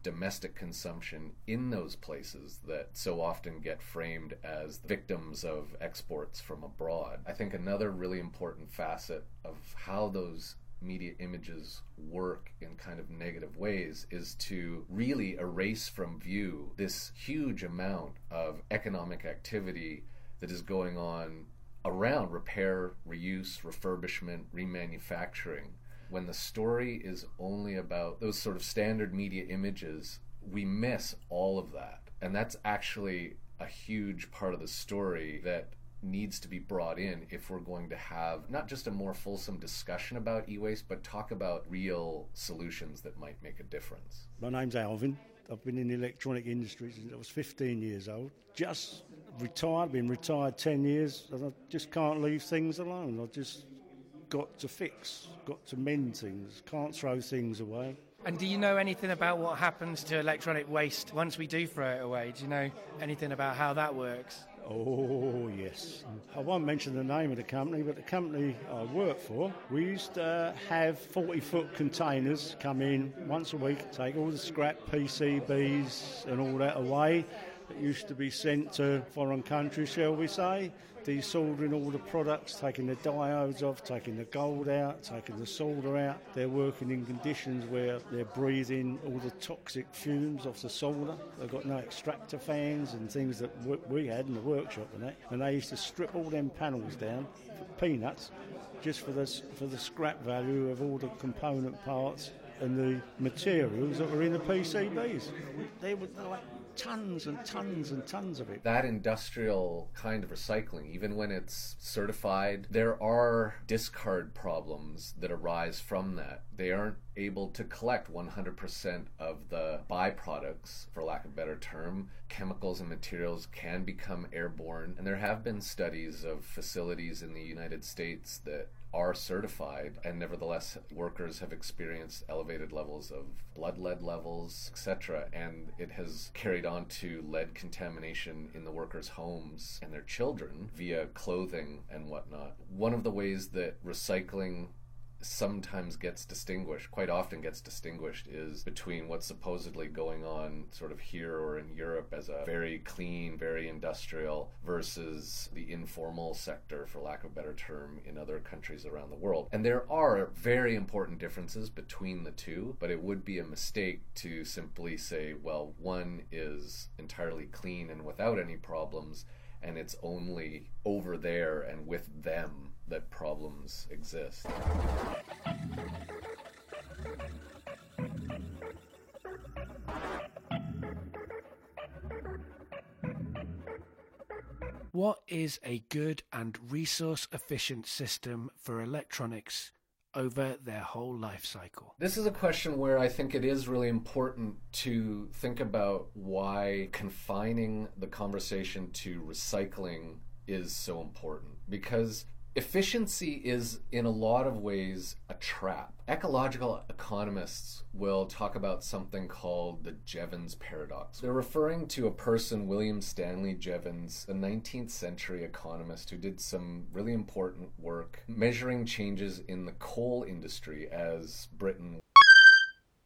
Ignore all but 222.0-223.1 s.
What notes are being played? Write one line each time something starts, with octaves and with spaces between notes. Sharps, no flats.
C#6
G#6
G6